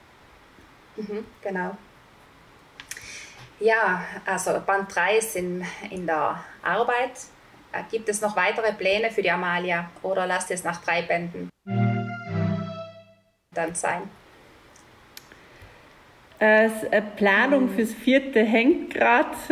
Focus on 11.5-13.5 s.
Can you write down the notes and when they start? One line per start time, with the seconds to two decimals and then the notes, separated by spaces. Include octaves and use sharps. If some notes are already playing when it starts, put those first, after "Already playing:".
11.65 A#2 G3 F5
12.23 G#2 E3 G3 E5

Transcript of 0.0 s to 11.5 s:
Mhm, genau. Ja, also Band 3 ist in, in der Arbeit. Äh, gibt es noch weitere Pläne für die Amalia oder lasst es nach drei Bänden